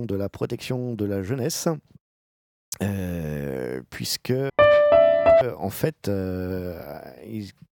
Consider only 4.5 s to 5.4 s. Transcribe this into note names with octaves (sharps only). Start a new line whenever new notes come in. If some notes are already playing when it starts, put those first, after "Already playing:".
D5
E5
E5